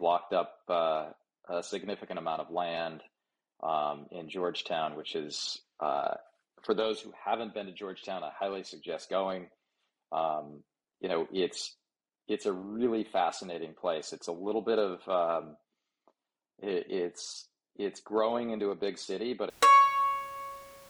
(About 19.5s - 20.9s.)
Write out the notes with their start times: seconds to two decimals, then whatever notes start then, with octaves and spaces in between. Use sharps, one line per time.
19.62 C#5